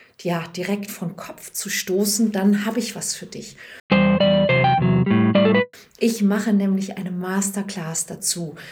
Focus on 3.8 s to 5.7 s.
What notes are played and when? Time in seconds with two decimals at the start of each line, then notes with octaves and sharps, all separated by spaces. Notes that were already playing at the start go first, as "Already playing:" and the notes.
3.92 E2 C3 G3 C5
4.20 E2 C3 G3 D5
4.49 E2 C3 F#3 C5
4.64 G5
4.77 E2 C3 F#3
5.06 A2 G3
5.35 A2 G3 D5
5.45 A4
5.55 B4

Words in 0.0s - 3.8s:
ja direkt von Kopf zu stoßen, dann habe ich was für dich.